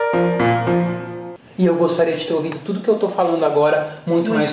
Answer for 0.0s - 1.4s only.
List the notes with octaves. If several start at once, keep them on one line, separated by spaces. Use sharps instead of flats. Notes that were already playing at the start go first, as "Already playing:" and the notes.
Already playing: A#4 D5
F3
A#2
F3